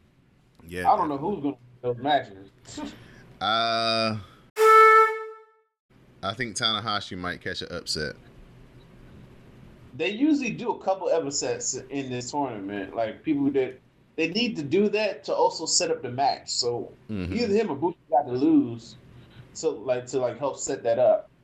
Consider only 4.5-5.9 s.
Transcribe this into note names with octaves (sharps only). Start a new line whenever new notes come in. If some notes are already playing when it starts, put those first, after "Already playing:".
A4